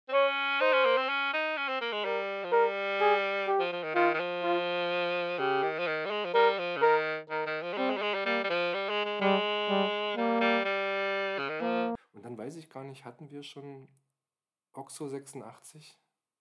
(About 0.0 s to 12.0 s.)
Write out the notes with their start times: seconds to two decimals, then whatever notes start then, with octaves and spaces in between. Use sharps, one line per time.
0.09 C4
0.13 C#4 C#5
0.61 D#4 C5
0.73 C#4
0.85 A#3
0.97 C4
1.09 C#4
1.33 D#4
1.57 C#4
1.68 C4
1.81 A#3
1.92 G#3
2.04 G3 A#4
2.44 F3
2.52 G3 A#4
3.00 G#4
3.48 G4
3.60 F3
3.72 F3
3.83 D#3
3.95 D#3 F4
4.14 D#3
4.20 F3
4.43 F4
5.39 C#3 G4
5.63 D#3
5.78 F3
5.87 D#3
6.05 G3
6.11 G#3
6.25 F3
6.34 G3 A#4
6.58 F3
6.77 C#3
6.82 D#3 A#4
7.30 D#3 A#4
7.46 D#3
7.62 F3
7.73 G#3
7.78 G3 C4
7.90 G#3
7.97 G3
8.02 G#3
8.14 G3
8.26 G3 A#3
8.44 G3
8.50 F3
8.74 G3
8.89 G#3
9.05 G#3
9.21 G3 G#3
9.69 G3
10.17 G3 A#3
10.41 G3
10.65 G3
11.38 C#3
11.49 D#3
11.61 F3 A#3